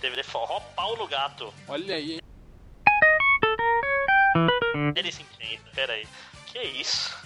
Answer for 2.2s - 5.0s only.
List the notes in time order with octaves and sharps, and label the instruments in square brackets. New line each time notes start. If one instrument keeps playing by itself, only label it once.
[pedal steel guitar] G#5
D#5
C#6
A4
A#4
C#5
G5
E3
B4
A#4
D3